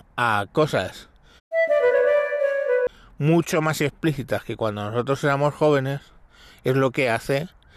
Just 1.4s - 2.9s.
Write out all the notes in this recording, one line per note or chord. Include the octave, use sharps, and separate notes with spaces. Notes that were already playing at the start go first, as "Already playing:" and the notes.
E5
D5
B4
C#5
D5
C#5
B4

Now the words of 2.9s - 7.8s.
mucho más explícitas que cuando nosotros éramos jóvenes, es lo que hace